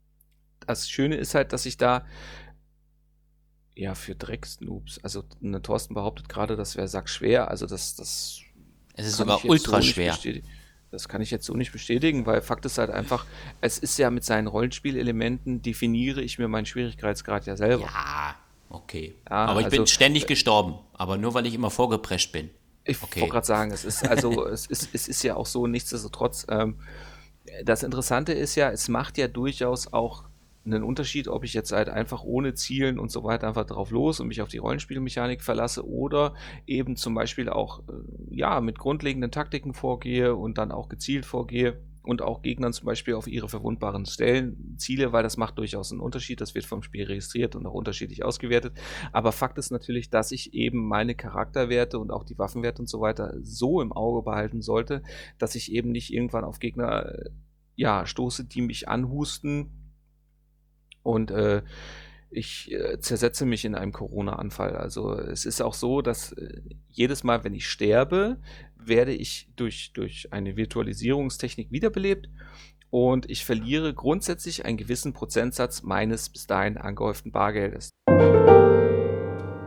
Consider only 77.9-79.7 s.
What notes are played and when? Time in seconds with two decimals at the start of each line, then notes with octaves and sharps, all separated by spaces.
78.07 G2 E3 C5
78.20 A#4
78.34 A4
78.47 G4 A#4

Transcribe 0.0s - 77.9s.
Das Schöne ist halt, dass ich da ja für Drecksnoobs, also ne, Thorsten behauptet gerade, das wäre sackschwer, also das, das es ist sogar ultra so schwer. Das kann ich jetzt so nicht bestätigen, weil Fakt ist halt einfach, es ist ja mit seinen Rollenspielelementen definiere ich mir meinen Schwierigkeitsgrad ja selber. Ja, okay. Ja, aber ich also, bin ständig äh, gestorben, aber nur weil ich immer vorgeprescht bin. Ich okay. wollte gerade sagen, es ist also, es ist, es ist ja auch so, nichtsdestotrotz, ähm, das Interessante ist ja, es macht ja durchaus auch einen Unterschied, ob ich jetzt halt einfach ohne Zielen und so weiter einfach drauf los und mich auf die Rollenspielmechanik verlasse oder eben zum Beispiel auch äh, ja mit grundlegenden Taktiken vorgehe und dann auch gezielt vorgehe und auch Gegnern zum Beispiel auf ihre verwundbaren Stellen ziele, weil das macht durchaus einen Unterschied. Das wird vom Spiel registriert und auch unterschiedlich ausgewertet. Aber Fakt ist natürlich, dass ich eben meine Charakterwerte und auch die Waffenwerte und so weiter so im Auge behalten sollte, dass ich eben nicht irgendwann auf Gegner äh, ja stoße, die mich anhusten und äh, ich äh, zersetze mich in einem Corona-Anfall. Also es ist auch so, dass äh, jedes Mal, wenn ich sterbe, werde ich durch, durch eine Virtualisierungstechnik wiederbelebt und ich verliere grundsätzlich einen gewissen Prozentsatz meines bis dahin angehäuften Bargeldes.